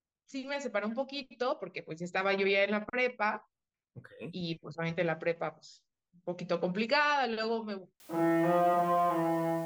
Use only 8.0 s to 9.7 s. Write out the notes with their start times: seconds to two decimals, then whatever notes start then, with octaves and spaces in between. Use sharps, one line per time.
8.11 E3
8.44 F3
8.76 F3
9.10 E3